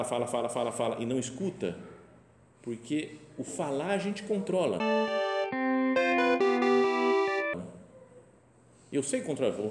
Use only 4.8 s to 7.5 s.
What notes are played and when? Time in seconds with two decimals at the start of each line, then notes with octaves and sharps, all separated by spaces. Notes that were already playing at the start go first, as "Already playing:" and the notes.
Already playing: A3 A4 D5
5.08 G4
5.52 C4
5.96 F4 C5
6.18 B4
6.40 B3 G4
6.62 G4
6.84 E4
7.27 D5